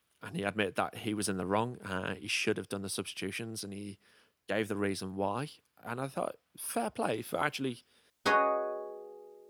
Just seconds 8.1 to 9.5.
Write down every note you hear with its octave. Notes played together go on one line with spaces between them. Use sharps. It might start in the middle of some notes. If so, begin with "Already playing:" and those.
F#4 G#4 B4 C#5 D#5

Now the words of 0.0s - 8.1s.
and he admitted that he was in the wrong. Uh, he should have done the substitutions, and he gave the reason why. And I thought, fair play for actually